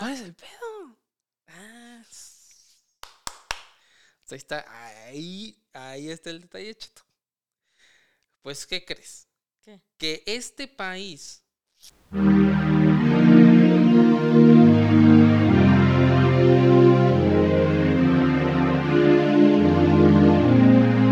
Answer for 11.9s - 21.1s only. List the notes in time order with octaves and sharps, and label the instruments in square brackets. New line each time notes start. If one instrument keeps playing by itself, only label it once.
[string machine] D#2 D#3 G3
D3 F3 A#3 D#4
D#3 A#3 F4
G#2 D#3 A#3 D#4
F2 C3 G3 C4 F4
C3 G3 C4 F4
F2 D#3 G#3 C4
D#2 D3 F3 C4
D3 G#3 D4 F4
F2 D#3 G#3 D4 F4
A#2 G#3 C4